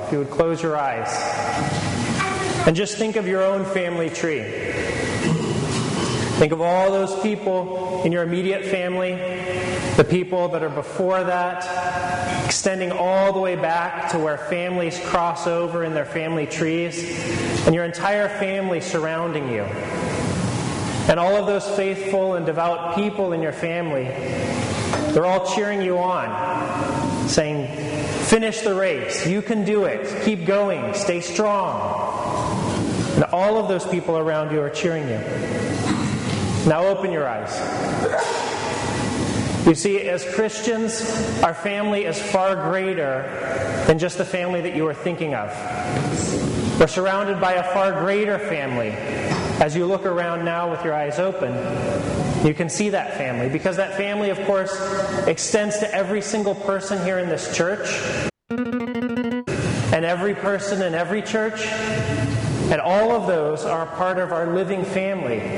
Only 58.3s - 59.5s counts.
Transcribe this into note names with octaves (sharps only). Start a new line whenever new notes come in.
A#3
B3
A#3
B3
A#3
B3
A#3
B3
A#3
B3
A#3
B3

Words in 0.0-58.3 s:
If you would close your eyes. And just think of your own family tree. Think of all those people in your immediate family, the people that are before that, extending all the way back to where families cross over in their family trees, and your entire family surrounding you. And all of those faithful and devout people in your family, they're all cheering you on, saying, Finish the race. You can do it. Keep going. Stay strong. And all of those people around you are cheering you. Now open your eyes. You see, as Christians, our family is far greater than just the family that you are thinking of. We're surrounded by a far greater family. As you look around now with your eyes open, you can see that family because that family, of course, extends to every single person here in this church